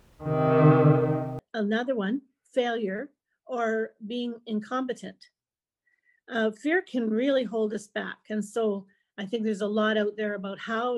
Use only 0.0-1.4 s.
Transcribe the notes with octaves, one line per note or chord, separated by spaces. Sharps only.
C3 D#3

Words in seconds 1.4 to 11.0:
another one, failure or being incompetent. Uh, fear can really hold us back. And so I think there's a lot out there about how